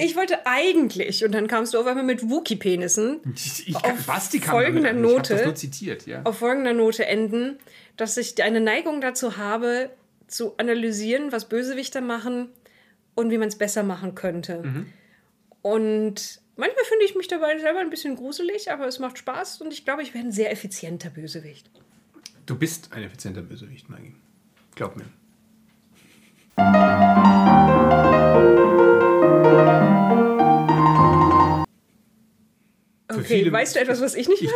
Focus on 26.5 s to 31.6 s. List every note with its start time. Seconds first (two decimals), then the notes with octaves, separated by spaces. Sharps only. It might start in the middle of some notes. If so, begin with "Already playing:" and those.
26.58 G2 F5
26.74 D#5
26.81 F5
26.88 G2
27.02 F5
27.15 G3 C6
27.25 A#5
27.46 D#2 G5
27.68 C5
27.76 D#2
27.91 F5
28.04 D#2 C5
28.12 D#5
28.34 F3 A#4
28.57 C5
28.64 F3
28.78 A#4
28.93 F3
29.01 C5
29.22 D#3 D#5
29.44 A#4
29.51 D#3 C5
29.58 D#5
29.67 F5
29.81 G3
30.10 A#3 F5
30.39 D#3 G5
30.69 D#3 A#5
30.78 C6
30.86 A#5
30.95 F2 C6
31.04 A#5
31.13 C6
31.21 A#5
31.27 D#3 C6
31.40 A#5